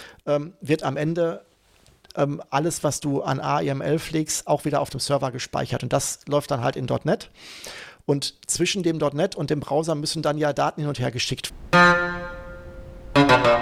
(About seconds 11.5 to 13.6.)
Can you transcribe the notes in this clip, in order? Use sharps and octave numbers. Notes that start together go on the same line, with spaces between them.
F3
C#3
B2
A#2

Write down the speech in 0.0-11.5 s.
ähm, wird am Ende ähm, alles, was du an AIML pflegst, auch wieder auf dem Server gespeichert. Und das läuft dann halt in .NET. Und zwischen dem .NET und dem Browser müssen dann ja Daten hin und her geschickt